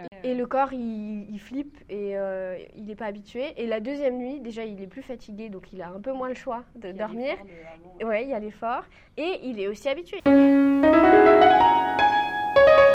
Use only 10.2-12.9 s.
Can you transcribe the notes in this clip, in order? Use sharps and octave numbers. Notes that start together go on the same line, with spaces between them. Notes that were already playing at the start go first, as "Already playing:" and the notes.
C#4
D#4
E4
F#4
G#4
E5
F#5
G#5
A#5
G#5
C#5
D#5
C#5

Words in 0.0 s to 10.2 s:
Euh, et le corps, il, flippe et euh, il n'est pas habitué. Et la deuxième nuit, déjà, il est plus fatigué, donc il a un peu moins le choix de dormir. Ouais, il y a l'effort. Et il est aussi habitué.